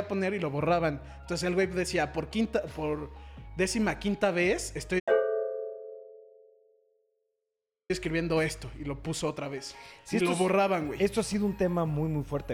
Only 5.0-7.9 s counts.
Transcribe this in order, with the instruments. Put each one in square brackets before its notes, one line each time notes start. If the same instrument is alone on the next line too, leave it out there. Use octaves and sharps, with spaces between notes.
[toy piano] G#4 A4 C5 C#5 E5